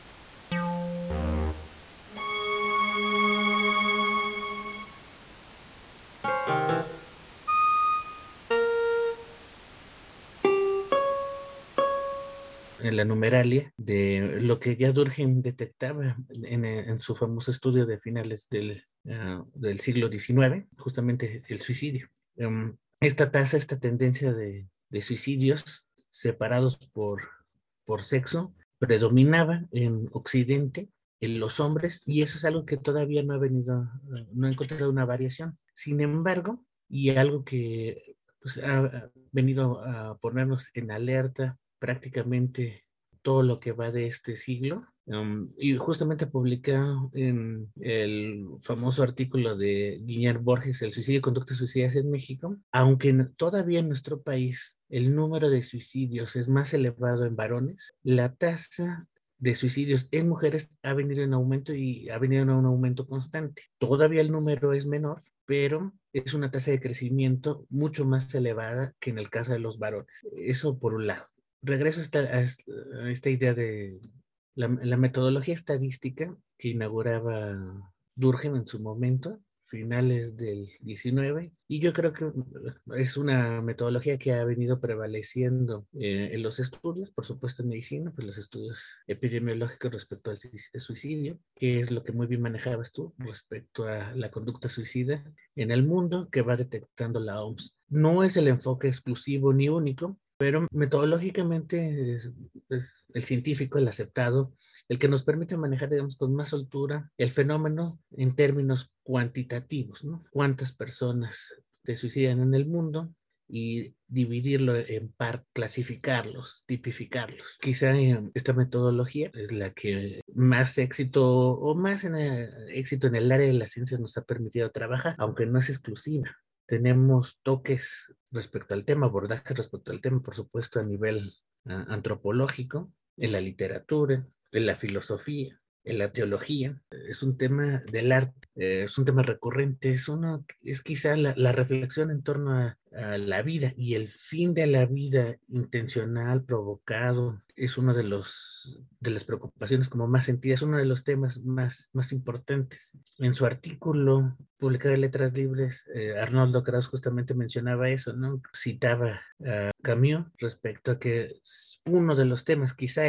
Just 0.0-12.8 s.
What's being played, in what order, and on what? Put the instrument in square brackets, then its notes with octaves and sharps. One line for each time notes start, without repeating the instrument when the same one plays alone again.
[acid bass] F3
[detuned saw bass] D#2
[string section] G#3 C#6
[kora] C#4 C5
C3 D#3
E3
[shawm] D#6
[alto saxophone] A#4
[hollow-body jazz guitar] G4
C#5
C#5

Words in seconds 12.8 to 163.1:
en la numeralia de lo que ya Durkheim detectaba en, en su famoso estudio de finales del, eh, del siglo XIX, justamente el suicidio. Em, esta tasa, esta tendencia de, de suicidios separados por, por sexo predominaba en Occidente en los hombres y eso es algo que todavía no ha venido, eh, no ha encontrado una variación. Sin embargo, y algo que pues, ha venido a ponernos en alerta prácticamente todo lo que va de este siglo. Um, y justamente publica en el famoso artículo de Guillermo Borges, El suicidio y conductas suicidas en México, aunque todavía en nuestro país el número de suicidios es más elevado en varones, la tasa de suicidios en mujeres ha venido en aumento y ha venido en un aumento constante. Todavía el número es menor, pero es una tasa de crecimiento mucho más elevada que en el caso de los varones. Eso por un lado. Regreso a esta, idea de la, la metodología estadística que inauguraba Durkheim en su momento finales del 19 y yo creo que es una metodología que ha venido prevaleciendo eh, en los estudios, por supuesto en medicina, pues los estudios epidemiológicos respecto al suicidio, que es lo que muy bien manejabas tú respecto a la conducta suicida en el mundo que va detectando la OMS. No es el enfoque exclusivo ni único, pero metodológicamente es el científico, el aceptado, el que nos permite manejar, digamos, con más soltura el fenómeno en términos cuantitativos, ¿no? Cuántas personas se suicidan en el mundo y dividirlo en par, clasificarlos, tipificarlos. Quizá esta metodología es la que más éxito o más en éxito en el área de las ciencias nos ha permitido trabajar, aunque no es exclusiva. Tenemos toques respecto al tema, abordaje respecto al tema, por supuesto, a nivel ah, antropológico, en la literatura, en la filosofía, en la teología. Es un tema del arte, eh, es un tema recurrente, es, uno, es quizá la, reflexión en torno a, la vida y el fin de la vida intencional, provocado, es uno de de las preocupaciones como más sentidas, uno de los temas más, más importantes. En su artículo publicado en Letras Libres, eh, Arnoldo Kraus justamente mencionaba eso, ¿no? Citaba a Camus respecto a que uno de los temas, quizá